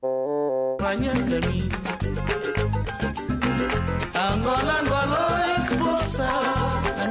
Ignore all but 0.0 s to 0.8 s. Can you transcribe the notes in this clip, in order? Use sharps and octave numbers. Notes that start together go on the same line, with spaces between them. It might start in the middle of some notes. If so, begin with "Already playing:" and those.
C3
D3
C3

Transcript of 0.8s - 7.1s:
banhar caminho. Angola, Angola, oi, poxa, a